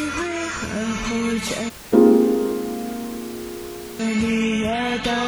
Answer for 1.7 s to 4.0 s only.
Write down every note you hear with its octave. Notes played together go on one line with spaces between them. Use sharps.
G#3 A#3 C4 D#4 F4 G4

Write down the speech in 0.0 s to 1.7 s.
会呵护着